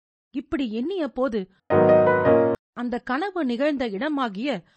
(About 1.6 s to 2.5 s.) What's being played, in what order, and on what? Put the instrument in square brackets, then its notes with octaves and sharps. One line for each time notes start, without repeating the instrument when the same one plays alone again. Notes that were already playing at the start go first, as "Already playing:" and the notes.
[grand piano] G#2 D#3 F#3 B3 D#5
D#5
B4
A#2 A#3 C#4 D#5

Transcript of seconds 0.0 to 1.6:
இப்படி எண்ணிய போது